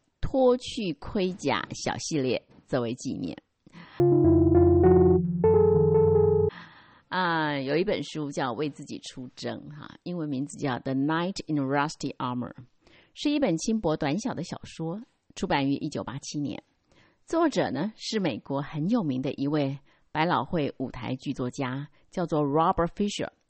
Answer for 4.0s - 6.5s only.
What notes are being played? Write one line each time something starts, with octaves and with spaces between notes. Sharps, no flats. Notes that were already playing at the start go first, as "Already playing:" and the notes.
Already playing: C#3 F4
D#4
F2 E4
F2 F4
F3 F#4
D#3
F#2 A4
G#4
D#3
A4
F#2
G#4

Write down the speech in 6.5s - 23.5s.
啊，有一本书叫《为自己出征》哈，英文名字叫《The Knight in Rusty Armor》，是一本轻薄短小的小说，出版于一九八七年。作者呢是美国很有名的一位 百老汇舞台剧作家，叫做 Robert Fisher